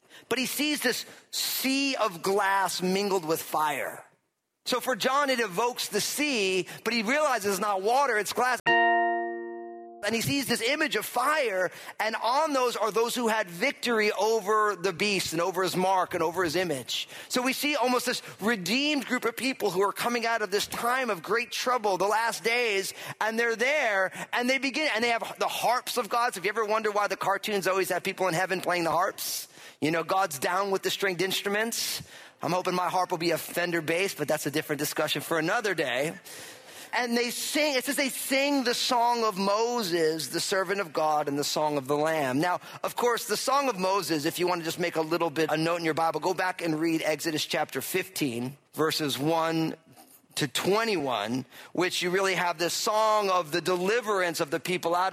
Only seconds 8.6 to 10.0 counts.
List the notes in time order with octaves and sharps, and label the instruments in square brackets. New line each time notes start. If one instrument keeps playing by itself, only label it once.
[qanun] A#3 F4 [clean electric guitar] A#5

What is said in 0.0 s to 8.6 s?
But he sees this sea of glass mingled with fire. So for John, it evokes the sea, but he realizes it's not water, it's glass,